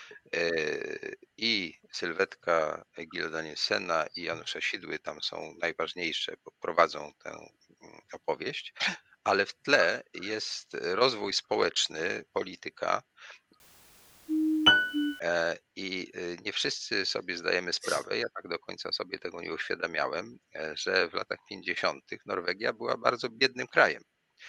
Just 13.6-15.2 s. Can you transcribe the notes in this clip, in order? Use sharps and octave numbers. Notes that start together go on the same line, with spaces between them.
D#4
F#6 F#7
D4